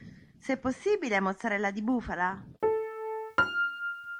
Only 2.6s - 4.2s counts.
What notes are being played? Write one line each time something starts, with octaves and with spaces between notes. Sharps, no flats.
A4
F6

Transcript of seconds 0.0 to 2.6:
se possibile mozzarella di bufala.